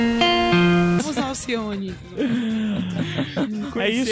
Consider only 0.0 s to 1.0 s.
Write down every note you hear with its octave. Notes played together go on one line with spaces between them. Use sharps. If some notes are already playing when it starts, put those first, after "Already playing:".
Already playing: A#3
F4
F3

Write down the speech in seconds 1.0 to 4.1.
Temos Alcione. conheci isso.